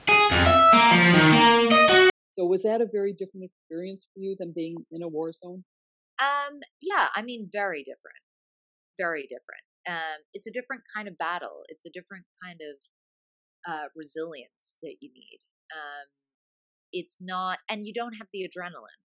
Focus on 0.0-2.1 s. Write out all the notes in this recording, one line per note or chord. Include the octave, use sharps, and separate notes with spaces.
G#4
F2
E5
A#3
F3
D#3
A#3
D#5
F#4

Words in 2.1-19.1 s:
So was that a very different experience for you than being in a war zone? Um, yeah, I mean, very different. Very different. Um, it's a different kind of battle. It's a different kind of uh, resilience that you need. Um, it's not, and you don't have the adrenaline,